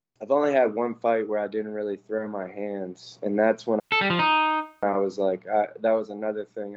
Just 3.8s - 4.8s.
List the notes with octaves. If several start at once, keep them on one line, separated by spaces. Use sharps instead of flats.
A4
G3
F3
D#4